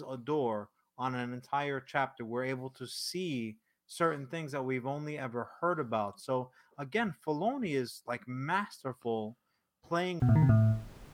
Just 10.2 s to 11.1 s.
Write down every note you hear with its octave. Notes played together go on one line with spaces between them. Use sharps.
B2
A2
D#3
C3
A2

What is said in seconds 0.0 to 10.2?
a door on an entire chapter. We're able to see certain things that we've only ever heard about. So again, Filoni is like masterful playing